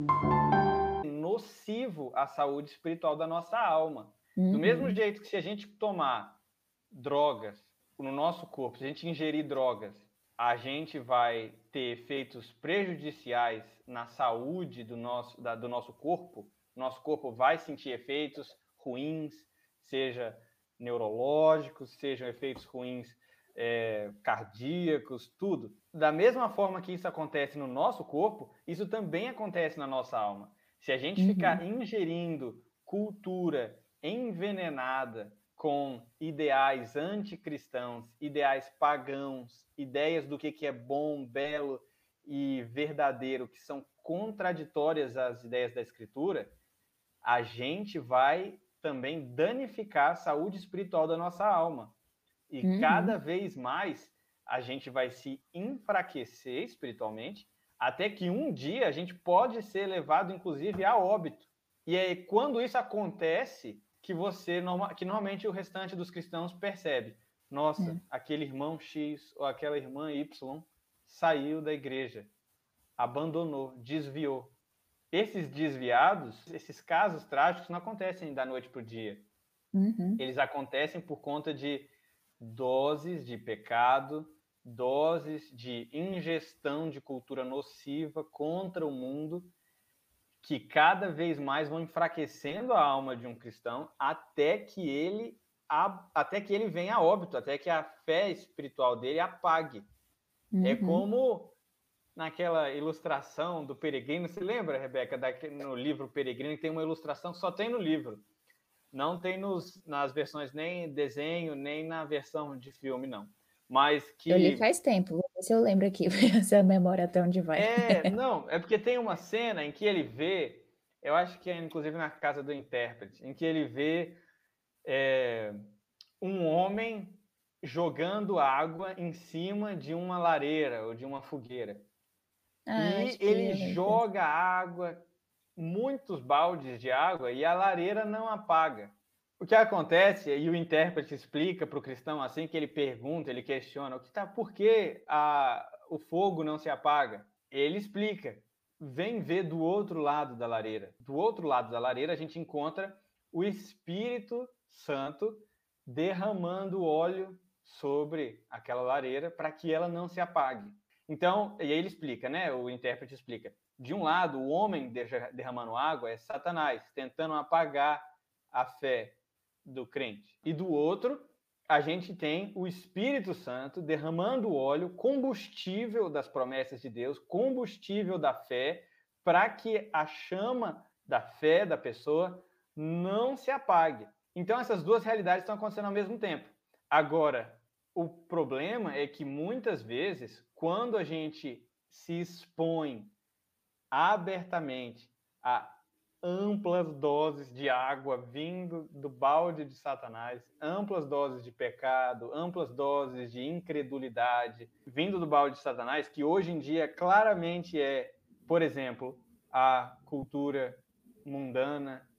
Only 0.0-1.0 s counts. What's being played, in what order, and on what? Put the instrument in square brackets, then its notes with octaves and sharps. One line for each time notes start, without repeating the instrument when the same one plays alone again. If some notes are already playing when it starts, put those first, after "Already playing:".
Already playing: [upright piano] D3
C6
D2
A5
G3 G5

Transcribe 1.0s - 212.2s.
nocivo à saúde espiritual da nossa alma. Uhum. Do mesmo jeito que se a gente tomar drogas no nosso corpo, se a gente ingerir drogas a gente vai ter efeitos prejudiciais na saúde do nosso, da, do nosso corpo, nosso corpo vai sentir efeitos ruins, seja neurológicos, sejam efeitos ruins é, cardíacos, tudo. Da mesma forma que isso acontece no nosso corpo, isso também acontece na nossa alma. Se a gente uhum. ficar ingerindo cultura envenenada com ideais anticristãos, ideais pagãos, ideias do que, que é bom, belo e verdadeiro, que são contraditórias às ideias da Escritura, a gente vai também danificar a saúde espiritual da nossa alma. E uhum. cada vez mais a gente vai se enfraquecer espiritualmente, até que um dia a gente pode ser levado, inclusive, a óbito. E é quando isso acontece que você, que normalmente o restante dos cristãos percebe, nossa, é. aquele irmão X ou aquela irmã Y saiu da igreja, abandonou, desviou. Esses desviados, esses casos trágicos não acontecem da noite para o dia. Uhum. Eles acontecem por conta de doses de pecado, doses de ingestão de cultura nociva contra o mundo, que cada vez mais vão enfraquecendo a alma de um cristão até que ele até que ele venha a óbito, até que a fé espiritual dele apague. É uhum. É como naquela ilustração do peregrino. Você lembra, Rebeca, daqui, no livro Peregrino, tem uma ilustração que só tem no livro. Não tem nos, nas versões nem desenho, nem na versão de filme, não. Mas que. Eu li faz tempo, vou ver se eu lembro aqui, se a memória até onde vai. É, não, é porque tem uma cena em que ele vê, eu acho que é inclusive na casa do intérprete, em que ele vê é, um homem jogando água em cima de uma lareira ou de uma fogueira. Ah, e ele joga água, muitos baldes de água, e a lareira não apaga. O que acontece, e o intérprete explica para o cristão assim que ele pergunta, ele questiona, o que tá, por que a, o fogo não se apaga? Ele explica, vem ver do outro lado da lareira. Do outro lado da lareira a gente encontra o Espírito Santo derramando óleo sobre aquela lareira para que ela não se apague. Então, e aí ele explica, né? O intérprete explica. De um lado, o homem derramando água é Satanás, tentando apagar a fé do crente. E do outro, a gente tem o Espírito Santo derramando óleo, combustível das promessas de Deus, combustível da fé, para que a chama da fé da pessoa não se apague. Então, essas duas realidades estão acontecendo ao mesmo tempo. Agora, o problema é que muitas vezes, quando a gente se expõe abertamente a amplas doses de água vindo do balde de Satanás, amplas doses de pecado, amplas doses de incredulidade vindo do balde de Satanás, que hoje em dia claramente é, por exemplo, a cultura mundana,